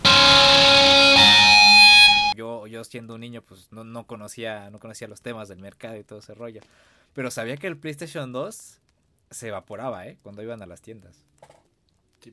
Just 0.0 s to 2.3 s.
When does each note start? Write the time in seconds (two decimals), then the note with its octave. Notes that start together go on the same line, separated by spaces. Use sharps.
0.05 C#4 C5
1.17 G#5 A#5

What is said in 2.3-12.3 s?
yo, yo siendo un niño, pues no, no, conocía, no conocía los temas del mercado y todo ese rollo. Pero sabía que el PlayStation 2 se evaporaba, ¿eh? Cuando iban a las tiendas. Sí,